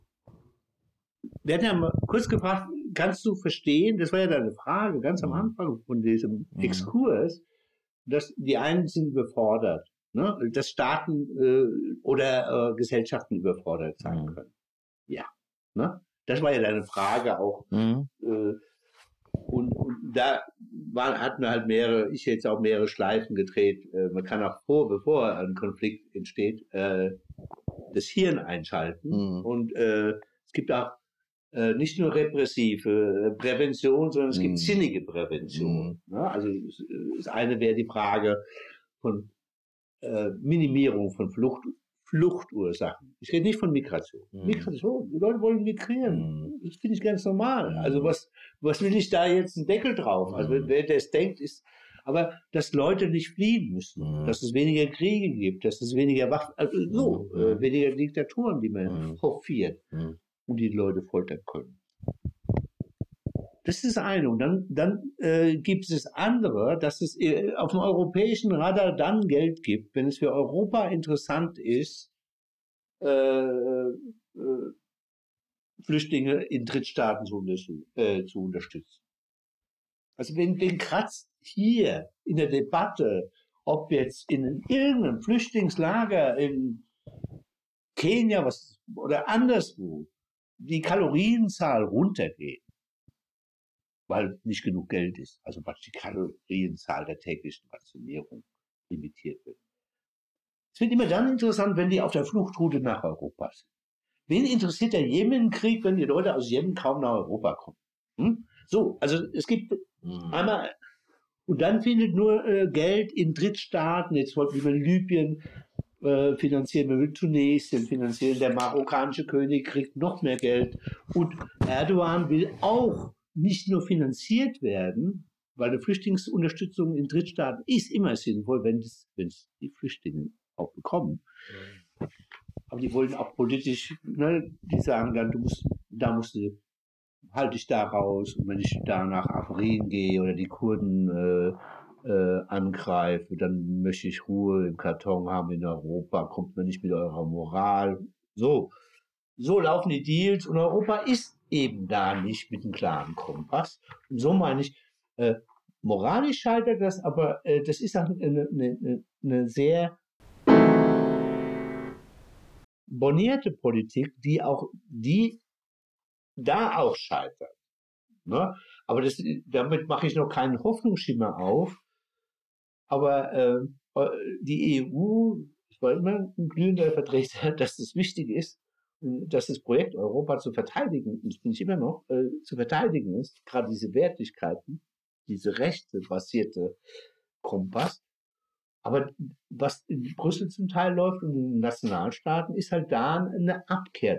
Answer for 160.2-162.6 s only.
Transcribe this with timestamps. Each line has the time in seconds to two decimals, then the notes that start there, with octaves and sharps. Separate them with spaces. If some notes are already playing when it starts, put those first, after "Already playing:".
160.47 C3 D#3 E3 F#3 A3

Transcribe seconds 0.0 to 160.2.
wir hatten ja mal kurz gefragt, kannst du verstehen, das war ja deine Frage ganz am mhm. Anfang von diesem mhm. Exkurs, dass die einen sind überfordert, ne? dass Staaten äh, oder äh, Gesellschaften überfordert sein mhm. können. Ja, Ne? Das war ja deine Frage auch. Mhm. Äh, und, und da waren, hatten wir halt mehrere, ich jetzt auch mehrere Schleifen gedreht. Äh, man kann auch vor, bevor ein Konflikt entsteht, äh, das Hirn einschalten. Mhm. Und äh, es gibt auch äh, nicht nur repressive äh, Prävention, sondern es gibt mhm. sinnige Prävention. Mhm. Ne? Also das eine wäre die Frage von äh, Minimierung von Flucht, Fluchtursachen. Ich rede nicht von Migration. Mhm. Migration, die Leute wollen migrieren. Mhm. Das finde ich ganz normal. Mhm. Also was, was will ich da jetzt einen Deckel drauf? Also mhm. wer das denkt, ist, aber dass Leute nicht fliehen müssen, mhm. dass es weniger Kriege gibt, dass es weniger Waffen, also so, mhm. äh, weniger Diktaturen, die man hofiert und die, die Leute foltern können. Das ist eine. Und dann, dann äh, gibt es das andere, dass es äh, auf dem europäischen Radar dann Geld gibt, wenn es für Europa interessant ist, äh, äh, Flüchtlinge in Drittstaaten zu, äh, zu unterstützen. Also wenn, wenn kratzt hier in der Debatte, ob jetzt in irgendeinem Flüchtlingslager in Kenia was, oder anderswo die Kalorienzahl runtergeht, weil nicht genug Geld ist, also praktisch die Kalorienzahl der täglichen Rationierung limitiert wird. Es wird immer dann interessant, wenn die auf der Fluchtroute nach Europa sind. Wen interessiert der Jemenkrieg, wenn die Leute aus Jemen kaum nach Europa kommen? Hm? So, also es gibt mhm. einmal und dann findet nur äh, Geld in Drittstaaten. Jetzt wollten wir Libyen äh, finanzieren, wir will Tunesien finanzieren. Der marokkanische König kriegt noch mehr Geld und Erdogan will auch nicht nur finanziert werden, weil eine Flüchtlingsunterstützung in Drittstaaten ist immer sinnvoll, wenn es die Flüchtlinge auch bekommen. Aber die wollen auch politisch, ne, die sagen dann, du musst, da musst du, halte ich da raus. Und wenn ich da nach Afrin gehe oder die Kurden äh, äh, angreife, dann möchte ich Ruhe im Karton haben in Europa, kommt man nicht mit eurer Moral. So, so laufen die Deals und Europa ist eben da nicht mit einem klaren Kompass. Und so meine ich, äh, moralisch scheitert das, aber äh, das ist auch eine, eine, eine sehr